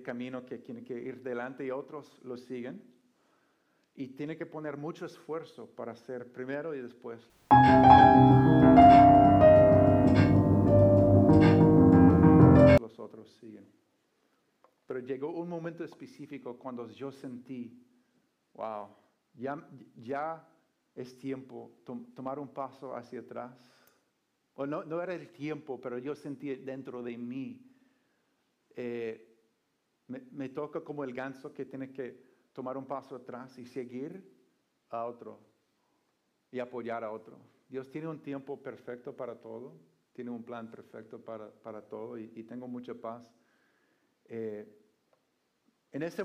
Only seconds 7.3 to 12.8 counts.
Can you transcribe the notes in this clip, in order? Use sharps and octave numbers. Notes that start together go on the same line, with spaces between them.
C3 G#5
C2
C2 G5
G#5
C2 G5
C3
C3
D#3
C2
G2 F5
G2
G1
G2
G1 D#5
G1
G1
G1
G#1
D3
D3
G#1
G#1 D5
G2
G2
G#1
D#3
D#3
D#3
F2
F2
F2
D#3
F1
D5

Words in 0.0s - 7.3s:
camino, que tiene que ir delante y otros lo siguen. Y tiene que poner mucho esfuerzo para ser primero y después